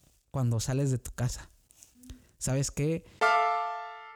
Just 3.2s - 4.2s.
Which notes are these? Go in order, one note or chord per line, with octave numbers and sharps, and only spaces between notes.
A4 E5 F5 D6 F6